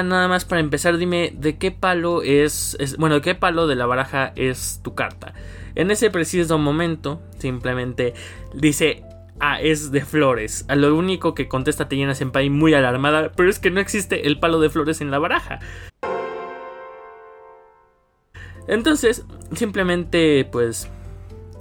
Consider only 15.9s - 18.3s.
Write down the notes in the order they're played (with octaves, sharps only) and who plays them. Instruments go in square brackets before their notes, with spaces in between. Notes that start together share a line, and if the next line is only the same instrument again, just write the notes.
[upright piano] F#4 G4 A4 A#4 C5 F5